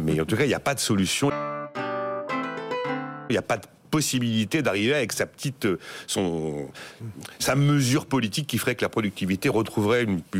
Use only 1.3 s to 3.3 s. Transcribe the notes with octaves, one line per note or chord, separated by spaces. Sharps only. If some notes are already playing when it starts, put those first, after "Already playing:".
Already playing: D3 A3 D4
B2 G3 D4
E3 A3 C4 C5
B4
A4
B4
D3 A3 C4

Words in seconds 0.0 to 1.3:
mais en tout cas, il n'y a pas de solution.